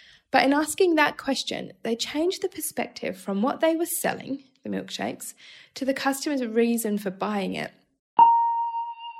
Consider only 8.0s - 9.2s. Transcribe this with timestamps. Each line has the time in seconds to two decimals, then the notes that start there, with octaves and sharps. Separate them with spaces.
8.19 A#5